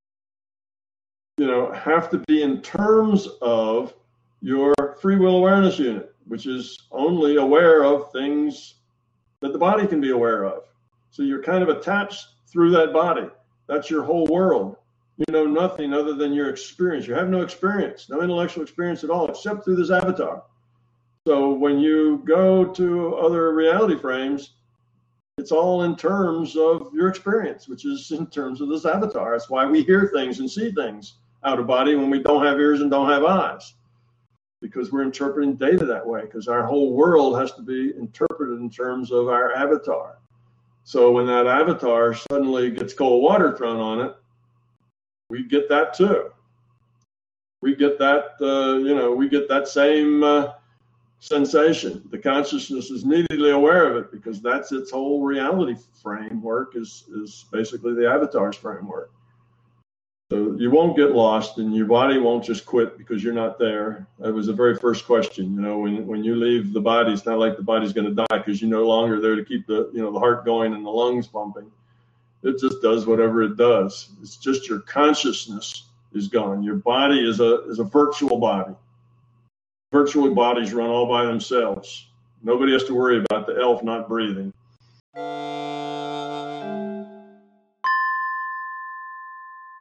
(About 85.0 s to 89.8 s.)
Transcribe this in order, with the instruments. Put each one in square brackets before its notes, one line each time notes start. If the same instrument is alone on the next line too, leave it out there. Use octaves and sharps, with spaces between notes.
[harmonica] D3 F5 [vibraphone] B4
[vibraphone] G#3 G4 E5
[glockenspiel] C6 A6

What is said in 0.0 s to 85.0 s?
you know, have to be in terms of your free will awareness unit, which is only aware of things that the body can be aware of. So you're kind of attached through that body. That's your whole world. You know nothing other than your experience. You have no experience, no intellectual experience at all, except through this avatar. So when you go to other reality frames, it's all in terms of your experience, which is in terms of this avatar. That's why we hear things and see things out of body when we don't have ears and don't have eyes, because we're interpreting data that way, because our whole world has to be interpreted in terms of our avatar. So when that avatar suddenly gets cold water thrown on it, we get that too. We get that, uh, you know, we get that same uh, sensation. The consciousness is immediately aware of it because that's its whole reality framework is, is basically the avatar's framework. So you won't get lost and your body won't just quit because you're not there. That was the very first question. You know, when, when you leave the body, it's not like the body's going to die because you're no longer there to keep the, you know, the heart going and the lungs pumping. It just does whatever it does. It's just your consciousness is gone. Your body is a, is a virtual body virtual bodies run all by themselves. Nobody has to worry about the elf not breathing.